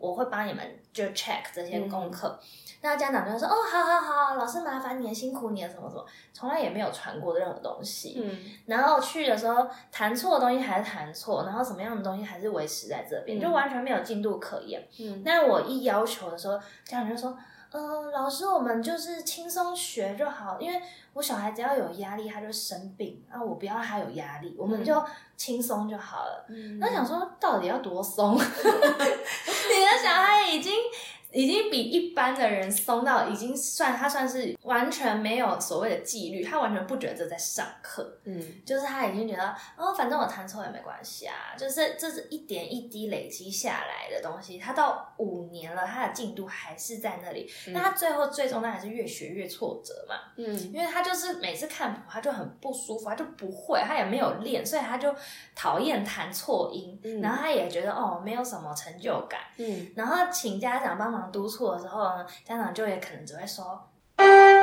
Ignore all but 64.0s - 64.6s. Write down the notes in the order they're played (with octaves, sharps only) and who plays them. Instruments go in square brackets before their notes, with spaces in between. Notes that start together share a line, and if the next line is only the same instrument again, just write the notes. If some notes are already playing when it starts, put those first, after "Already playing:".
[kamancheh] G4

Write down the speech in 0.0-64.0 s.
我会帮你们就 check 这些功课。那家长就会说哦，好好好，老师麻烦你，辛苦你了，什么什么，从来也没有传过任何东西。嗯然后去的时候弹错的东西还是弹错，然后什么样的东西还是维持在这边，嗯就完全没有进度可言。嗯那我一要求的时候，家长就说：“呃，老师，我们就是轻松学就好，因为我小孩只要有压力，他就生病啊，我不要他有压力，我们就轻松就好了。嗯那想说，到底要多松？你的小孩已经已经比一般的人松到已经算他算是完全没有所谓的纪律，他完全不觉得这在上课。嗯。就是他已经觉得哦，反正我弹错也没关系啊，就是这是一点一滴累积下来的东西。他到五年了，他的进度还是在那里，那、他最后最终当然是越学越挫折嘛，嗯。因为他就是每次看谱他就很不舒服，他就不会，他也没有练，所以他就讨厌弹错音，嗯。然后他也觉得哦没有什么成就感，嗯。然后请家长帮忙督促的时候呢，家长就也可能只会说。